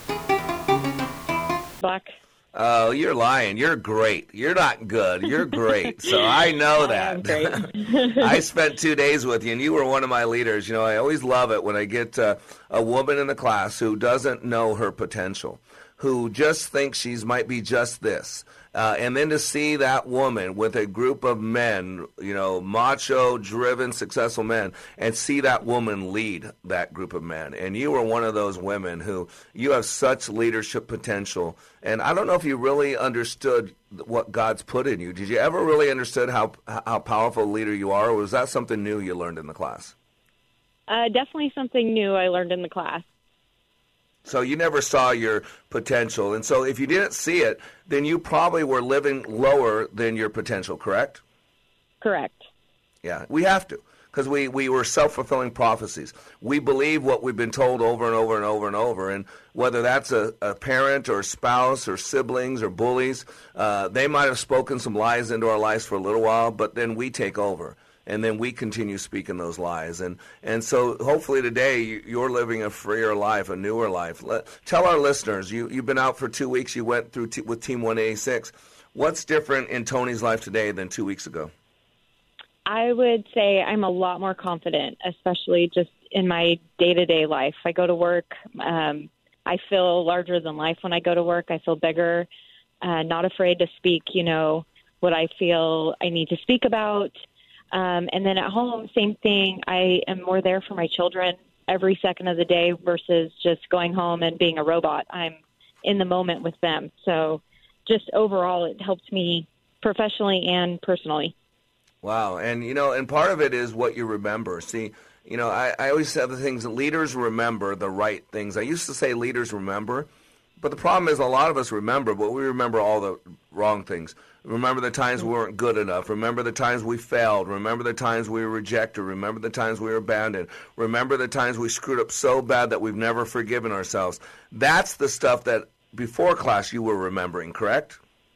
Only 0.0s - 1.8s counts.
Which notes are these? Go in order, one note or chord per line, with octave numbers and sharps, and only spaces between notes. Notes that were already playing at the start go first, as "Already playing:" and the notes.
E2 G#4
G4
E2
F4
C#3 G4
C#4
E2 C4
E2 E4
F4